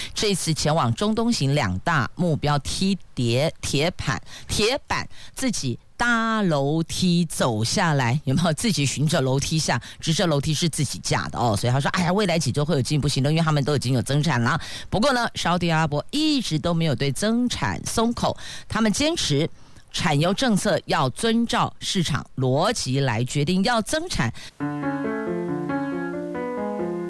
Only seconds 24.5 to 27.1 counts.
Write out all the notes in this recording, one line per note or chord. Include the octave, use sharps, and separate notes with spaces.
D3
C#4
A3
F3
D3
C#4
F3
D4
B3
G#3
F3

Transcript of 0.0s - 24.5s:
这次前往中东行两大目标踢跌铁板铁板自己。搭楼梯走下来，有没有自己循着楼梯下？直着楼梯是自己架的哦，所以他说：“哎呀，未来几周会有进一步行动，因为他们都已经有增产了。不过呢，沙特阿拉伯一直都没有对增产松口，他们坚持。”产油政策要遵照市场逻辑来决定，要增产